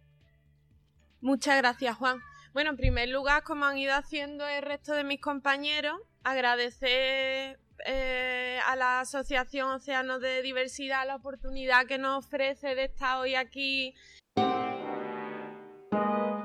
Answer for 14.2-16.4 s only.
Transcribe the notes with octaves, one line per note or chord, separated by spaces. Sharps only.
C2 C4 G4 F#5
D2 B2 D#3
G#3 A#3 B4 D#5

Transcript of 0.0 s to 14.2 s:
Muchas gracias, Juan. Bueno, en primer lugar, como han ido haciendo el resto de mis compañeros, agradecer eh, a la Asociación Océano de Diversidad la oportunidad que nos ofrece de estar hoy aquí